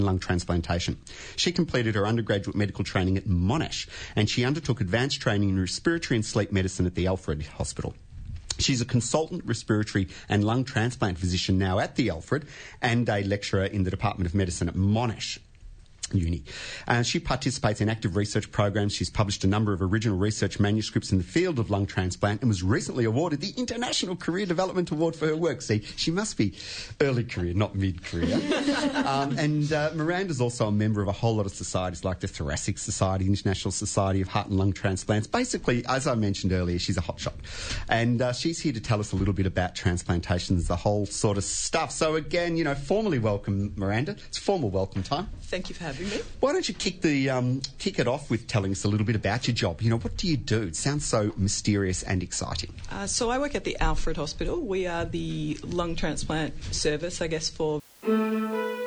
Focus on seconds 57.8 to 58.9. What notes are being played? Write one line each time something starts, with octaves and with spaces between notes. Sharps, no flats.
A3
B4